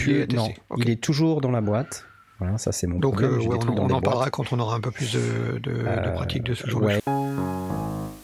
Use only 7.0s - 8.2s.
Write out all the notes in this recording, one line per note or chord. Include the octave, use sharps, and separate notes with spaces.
C#3 G#5
F#2
G#1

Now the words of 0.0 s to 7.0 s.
pu- tester Non, il est toujours dans la boîte. Voilà, ça c'est mon Donc problème. euh, ouais, on, on en parlera quand on aura un peu plus de, de, de Euh, pratique de ce genre ouais, de choses.